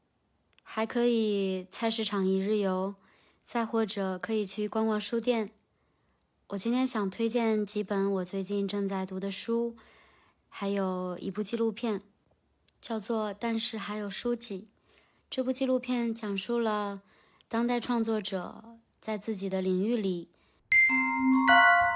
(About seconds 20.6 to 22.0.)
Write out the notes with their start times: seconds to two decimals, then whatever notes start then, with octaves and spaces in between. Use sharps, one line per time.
20.72 C7
20.89 C4 A#5
21.32 A#5 C6 C#6
21.48 F5 F#6 B6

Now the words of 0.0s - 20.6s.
还可以菜市场一日游，再或者可以去逛逛书店。我今天想推荐几本我最近正在读的书，还有一部纪录片，叫做《但是还有书籍》。这部纪录片讲述了。当代创作者在自己的领域里